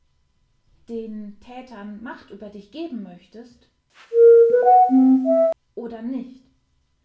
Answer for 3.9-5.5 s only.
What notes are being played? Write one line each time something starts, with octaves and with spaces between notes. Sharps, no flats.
A#4
B4
F#5
C4
E5